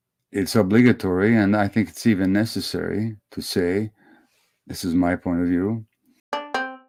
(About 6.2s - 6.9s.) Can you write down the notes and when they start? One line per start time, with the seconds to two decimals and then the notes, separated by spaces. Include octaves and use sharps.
6.33 D4
6.54 C4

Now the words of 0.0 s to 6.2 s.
it's obligatory, and I think it's even necessary to say, this is my point of view,